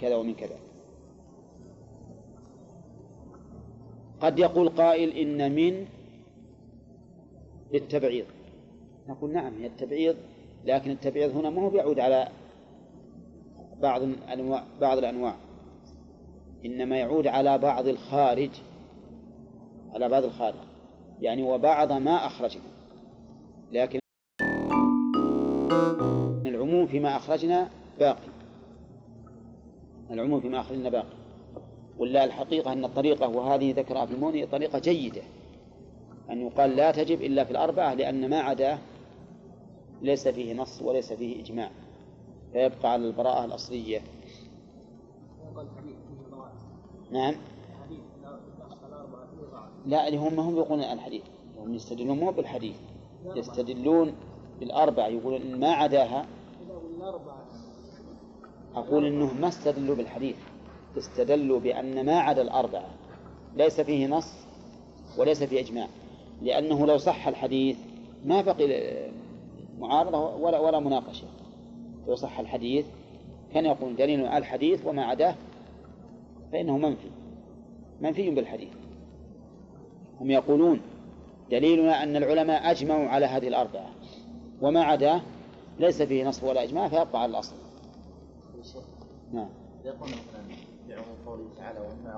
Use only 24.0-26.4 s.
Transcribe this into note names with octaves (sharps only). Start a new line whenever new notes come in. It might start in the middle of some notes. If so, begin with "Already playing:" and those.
D#1 A6
B3 D4 A5
C#2 D#4
E3 D#4 C5
C2 B2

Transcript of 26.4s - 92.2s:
العموم فيما أخرجنا باقي. العموم فيما أخرجنا باقي. ولا الحقيقة أن الطريقة وهذه ذكرها في الموني طريقة جيدة. أن يقال لا تجب إلا في الأربعة لأن ما عداه ليس فيه نص وليس فيه إجماع. فيبقى على البراءة الأصلية. نعم. لا هم هم يقولون الحديث. هم يستدلون مو بالحديث. يستدلون بالأربعة. يقولون إن ما عداها. أقول إنهم ما استدلوا بالحديث. استدلوا بأن ما عدا الأربعة. ليس فيه نص وليس فيه إجماع. لأنه لو صح الحديث ما بقي معارضة ولا ولا مناقشة. لو صح الحديث كان يقول دليل على الحديث وما عداه فإنه منفي. منفي بالحديث. هم يقولون دليلنا أن العلماء أجمعوا على هذه الأربعة. وما عداه ليس فيه نص ولا إجماع فيبقى على الأصل. نعم. يقول مثلا في عموم قوله تعالى ومما